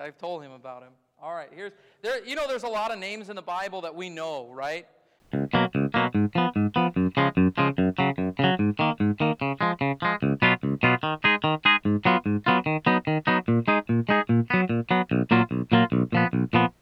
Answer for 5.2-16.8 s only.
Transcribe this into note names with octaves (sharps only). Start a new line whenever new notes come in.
C#2
B2 F#3 A#3
C#2
B2 F#3 A#3
G#2
F3 B3
G#2
F3 B3
F#2
C#3 F3 G#3
F#2
C#3 F3 G#3
F#2
C#3 F#3
F#2
C#3 F#3
G#2
D#3 A#3
G#2
D#3 A#3
C#3
F3 G#3
C#3
F3 G#3
C#2
B2 F#3 B3 F4
C#2
B2 F#3 B3 F4
D#3
G#3 D#4 G#4
D#3
G#3 D#4 G#4
G#2
F#3 B3 F4
G#2
F#3 B3 F4
D#3
F#3 B3 D#4
D#3
F#3 B3 D#4
A#2
G#3 D#4 G#4
A#2
G#3 D#4 G#4
A#2
F#3 B3
A#2
F#3 B3
B1
A#2 F#3 A#3 F4
B1
A#2 F#3 A#3 F4
B1
A#2 F3 B3
B1
A#2 F3 B3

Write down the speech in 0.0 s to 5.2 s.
I've told him about him. All right, here's there. You know, there's a lot of names in the Bible that we know, right?